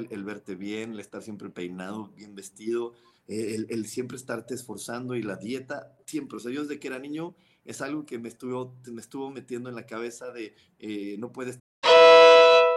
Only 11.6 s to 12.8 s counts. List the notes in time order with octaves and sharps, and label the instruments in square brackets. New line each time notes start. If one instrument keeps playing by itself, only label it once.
[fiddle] B4 E5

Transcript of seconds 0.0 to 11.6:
El, verte bien, el estar siempre peinado, bien vestido, eh, el, siempre estarte esforzando y la dieta, siempre. O sea, yo desde que era niño es algo que me estuvo, me estuvo metiendo en la cabeza de eh, no puedes